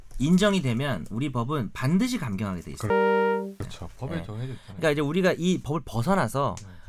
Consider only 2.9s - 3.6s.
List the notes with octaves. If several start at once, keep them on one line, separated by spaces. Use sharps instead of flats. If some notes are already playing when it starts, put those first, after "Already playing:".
Already playing: G3 A#4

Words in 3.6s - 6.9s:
그렇죠. 법에 네. 정해져 있잖아요. 그러니까 이제 우리가 이 법을 벗어나서 네.